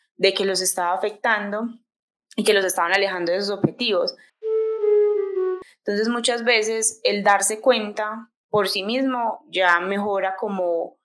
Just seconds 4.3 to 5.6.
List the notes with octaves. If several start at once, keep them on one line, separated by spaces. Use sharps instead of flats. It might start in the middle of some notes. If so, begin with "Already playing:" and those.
A4
G#4
G4
F#4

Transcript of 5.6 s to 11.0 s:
Entonces muchas veces el darse cuenta por sí mismo ya mejora como